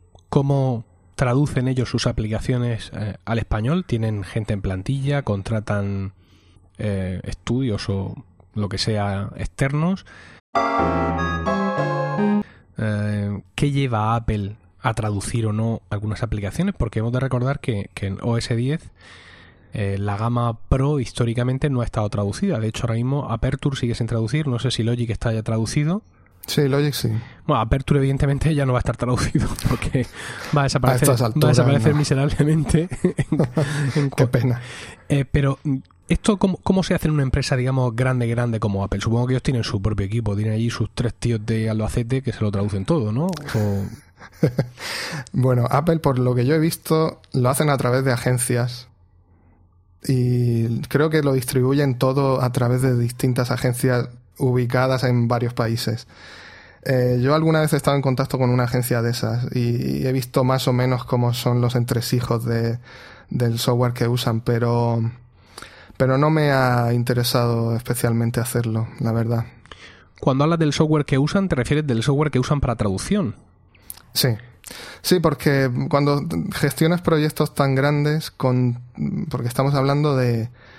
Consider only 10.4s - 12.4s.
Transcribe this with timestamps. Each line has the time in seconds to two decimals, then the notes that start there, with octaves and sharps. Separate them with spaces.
10.55 A#3 C#4 G4 E5 F5 D6
10.78 A#1 E2 C4 G5
11.17 C#5 D#6
11.46 G3 C5 E5 G#5 C#6
11.77 D3 F4 C5 C#5
12.18 G#3 G#4 G5 A#5